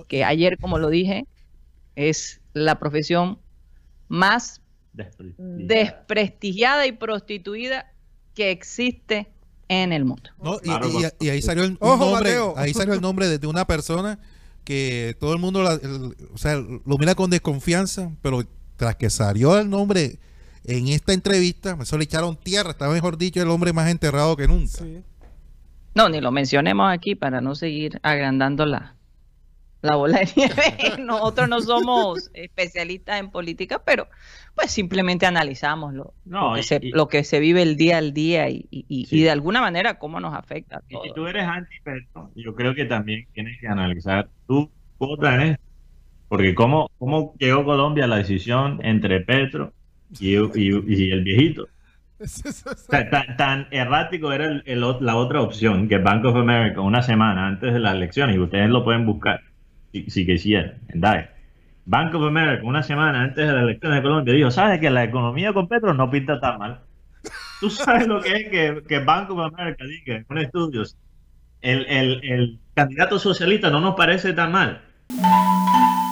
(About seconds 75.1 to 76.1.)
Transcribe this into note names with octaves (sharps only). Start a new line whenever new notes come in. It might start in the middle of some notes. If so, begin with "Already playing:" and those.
Already playing: B3
F#3
A5
B5
F#3
B5
B3 A5